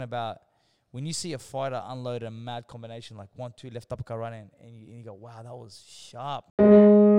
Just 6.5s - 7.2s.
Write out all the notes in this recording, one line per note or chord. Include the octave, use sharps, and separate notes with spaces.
G#3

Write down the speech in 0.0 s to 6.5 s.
about when you see a fighter unload a mad combination like one two left uppercut right hand, and you, and you go, wow, that was sharp,